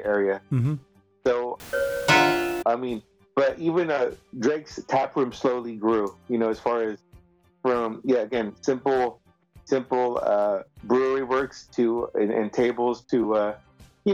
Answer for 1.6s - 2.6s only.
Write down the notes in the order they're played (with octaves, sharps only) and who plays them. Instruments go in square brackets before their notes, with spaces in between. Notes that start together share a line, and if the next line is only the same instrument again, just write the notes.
[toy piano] B4 C#5
[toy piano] D4 D#5 A#5 [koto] F4 E5 F#5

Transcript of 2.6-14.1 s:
I mean, but even uh, Drake's tap room slowly grew. You know, as far as from yeah, again, simple, simple uh, brewery works to and, and tables to uh, you